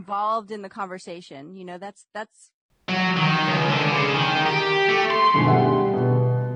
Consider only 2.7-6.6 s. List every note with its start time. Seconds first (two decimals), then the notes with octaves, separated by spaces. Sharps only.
2.89 F#3
3.17 D#3
3.48 C#2
3.70 D3
3.92 C#3
4.14 D#3
4.46 G4
4.89 A3
5.11 C6
5.34 G1 D2 B2 D#3 G#5
5.46 G3 G#4 E5 F#5
5.93 B2